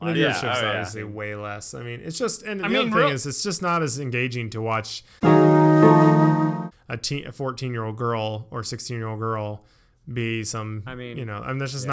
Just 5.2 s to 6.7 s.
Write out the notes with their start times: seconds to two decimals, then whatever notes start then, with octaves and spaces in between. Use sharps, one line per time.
5.23 D#3 F#3 D#4 G#4 F5
5.82 F3 A3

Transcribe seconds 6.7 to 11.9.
a teen, a 14 year old girl or 16 year old girl be some. I mean, you know, I mean, that's just yeah.